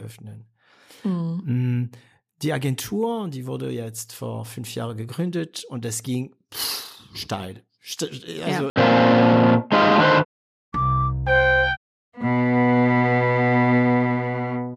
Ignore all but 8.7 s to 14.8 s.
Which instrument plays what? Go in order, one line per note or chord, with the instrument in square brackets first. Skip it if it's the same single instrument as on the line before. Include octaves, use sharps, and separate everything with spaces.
[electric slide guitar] A#2 C4 C#4 F4
G#3 D#4 F4 G4
D3 D#3 F4 B4 C5
[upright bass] C2 [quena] D6
[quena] C5 [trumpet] G5
[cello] B2 B3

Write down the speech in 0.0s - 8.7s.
öffnen. Mhm. Hm, die Agentur, die wurde jetzt vor fünf Jahren gegründet und es ging pff, steil. Also ja.